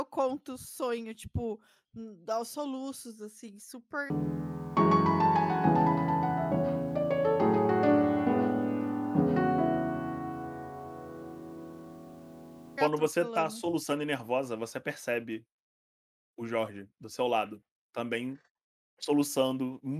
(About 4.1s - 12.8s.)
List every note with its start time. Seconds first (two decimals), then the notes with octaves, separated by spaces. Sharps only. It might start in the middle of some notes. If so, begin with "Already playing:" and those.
Already playing: E2 D3 G#3
4.77 F#2 E3 G#3 C#6
4.91 C#6
5.06 B5
5.20 A5
5.36 G#5
5.50 F#5
5.64 E2 C#3 E3 G#3 B3 G#5
5.75 A5
5.86 B5
5.97 B5
6.08 A5
6.23 F#5
6.37 E5
6.51 E2 C#3 E3 C#5
6.95 D5
7.10 C#5
7.25 A4
7.39 A2 F#3 A3 G#4
7.54 G#4
7.69 F#4
7.83 D4
8.27 A2 G#3 B3
9.14 E2 C#3 G#3 B3
9.36 F#4
9.58 E4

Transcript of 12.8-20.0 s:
Quando você tá soluçando e nervosa, você percebe o Jorge do seu lado. Também soluçando, um